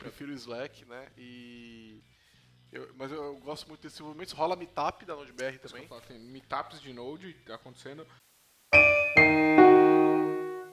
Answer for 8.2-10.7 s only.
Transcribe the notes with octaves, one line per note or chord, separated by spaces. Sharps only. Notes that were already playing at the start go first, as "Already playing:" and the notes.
D5 D7 D#7
D#3 C7
F#4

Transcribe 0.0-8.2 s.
prefiro o Slack, né? E eu- mas eu, eu gosto muito desses movimentos. Rola Meetup da NodeBR também. falo, Tem meetups de Node acontecendo.